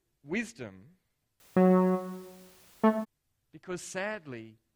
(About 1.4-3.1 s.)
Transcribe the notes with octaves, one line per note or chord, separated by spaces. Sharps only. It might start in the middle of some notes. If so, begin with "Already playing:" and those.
F#3
A3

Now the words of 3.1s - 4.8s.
because sadly,